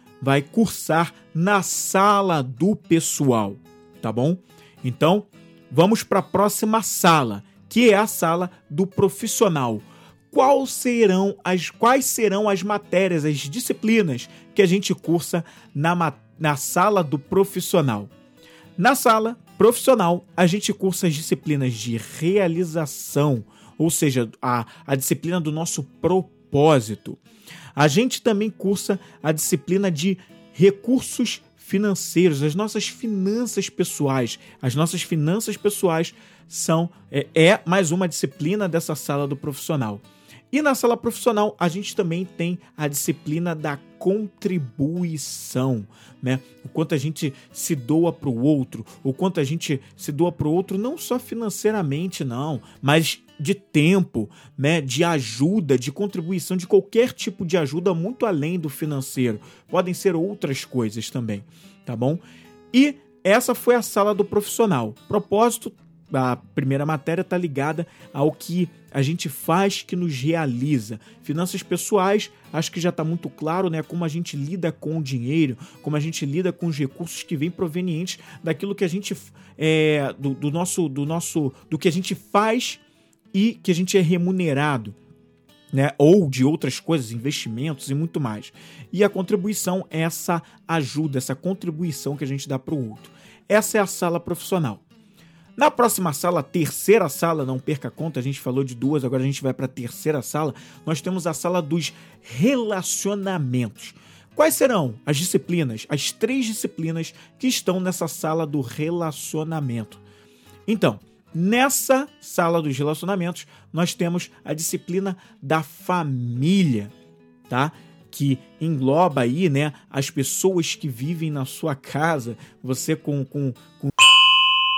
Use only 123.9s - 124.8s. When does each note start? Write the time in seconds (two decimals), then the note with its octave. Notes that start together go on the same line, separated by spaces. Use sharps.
123.99 C6 D#7 E7 F#7 G7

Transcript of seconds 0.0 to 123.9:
vai cursar na sala do pessoal, tá bom? Então, vamos para a próxima sala, que é a sala do profissional. Qual serão as, quais serão as matérias, as disciplinas que a gente cursa na, na sala do profissional? Na sala profissional, a gente cursa as disciplinas de realização, ou seja, a, a disciplina do nosso propósito. A gente também cursa a disciplina de recursos financeiros, as nossas finanças pessoais. As nossas finanças pessoais são é, é mais uma disciplina dessa sala do profissional. E na sala profissional, a gente também tem a disciplina da contribuição, né? O quanto a gente se doa para o outro, o quanto a gente se doa para o outro, não só financeiramente, não, mas de tempo, né? De ajuda, de contribuição, de qualquer tipo de ajuda, muito além do financeiro. Podem ser outras coisas também, tá bom? E essa foi a sala do profissional. Propósito a primeira matéria está ligada ao que a gente faz que nos realiza. Finanças pessoais, acho que já está muito claro, né? Como a gente lida com o dinheiro, como a gente lida com os recursos que vêm provenientes daquilo que a gente é, do, do nosso do nosso do que a gente faz e que a gente é remunerado. Né, ou de outras coisas, investimentos e muito mais. E a contribuição é essa ajuda, essa contribuição que a gente dá para o outro. Essa é a sala profissional. Na próxima sala, terceira sala, não perca conta, a gente falou de duas, agora a gente vai para a terceira sala. Nós temos a sala dos relacionamentos. Quais serão as disciplinas, as três disciplinas que estão nessa sala do relacionamento? Então, nessa sala dos relacionamentos, nós temos a disciplina da família, tá? que engloba aí, né, as pessoas que vivem na sua casa, você com, com, com